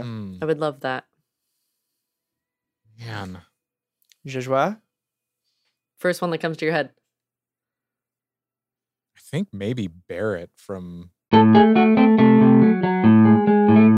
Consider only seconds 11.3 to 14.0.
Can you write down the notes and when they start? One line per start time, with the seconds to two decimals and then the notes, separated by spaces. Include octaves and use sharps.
11.33 A2 A4
11.55 A3 G#4
11.75 A3 F#4
11.97 A3 C4
12.18 C3 A3
12.41 C3
12.62 F#3
12.83 F#3
13.04 A2
13.25 G#3
13.47 G#3
13.68 A2
13.76 A3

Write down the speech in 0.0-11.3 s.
Hmm. I would love that. Man. Joshua? First one that comes to your head. I think maybe Barret from